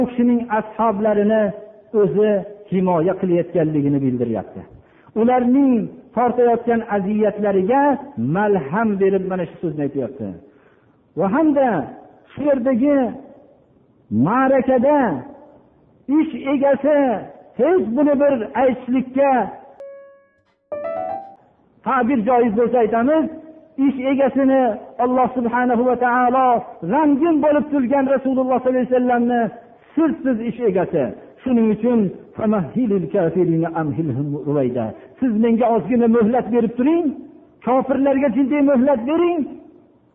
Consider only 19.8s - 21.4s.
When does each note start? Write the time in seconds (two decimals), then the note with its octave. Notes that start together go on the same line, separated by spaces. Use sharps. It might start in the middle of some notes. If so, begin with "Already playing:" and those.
Already playing: C#5
20.72 D5
20.84 E5
20.96 F#5
21.09 G5